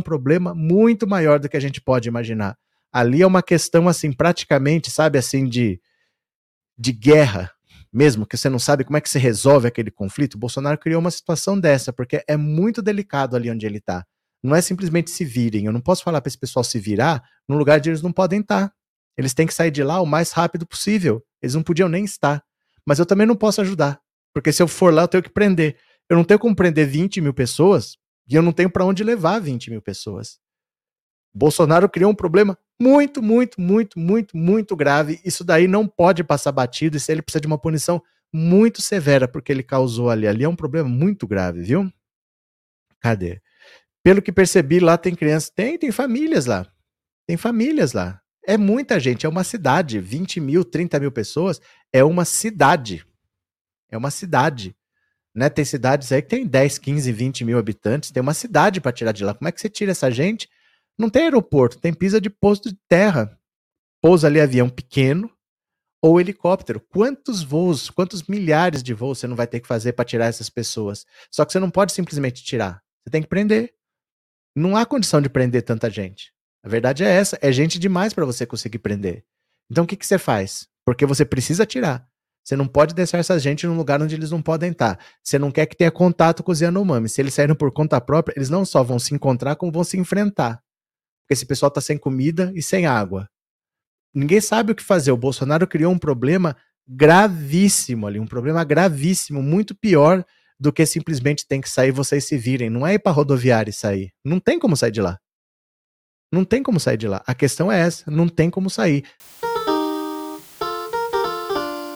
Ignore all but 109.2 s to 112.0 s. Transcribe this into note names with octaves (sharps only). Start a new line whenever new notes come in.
A#4
A4
D#4 G4
F4 A4
A#4
G4 A#4
F4 A4
G4
D4 F4